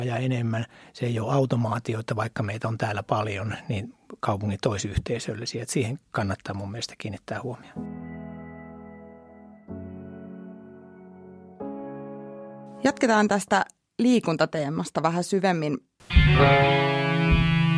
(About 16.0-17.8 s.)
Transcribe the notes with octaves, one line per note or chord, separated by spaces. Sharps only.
D3 F3
F#3
C3
C#3 E3
F3
E3
C#3